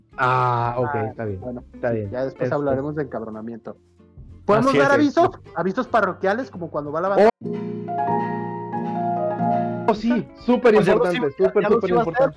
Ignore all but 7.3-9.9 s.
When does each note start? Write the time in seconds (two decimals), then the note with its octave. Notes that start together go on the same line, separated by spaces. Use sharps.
7.41 A#2 F3 G#3
7.88 F5
7.98 G#5
8.07 A#2 F3 G#3 A#5
8.73 A#2 F3 G#3 G#5
8.95 F5
9.16 D#5
9.30 G#5
9.38 A#2 F3 G#3 F5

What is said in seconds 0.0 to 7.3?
Ah, ok, Ah, está bien. Bueno, Está bien. ya después Este- hablaremos de encabronamiento. ¿Podemos Así dar es, avisos? Avisos parroquiales como cuando va la banda.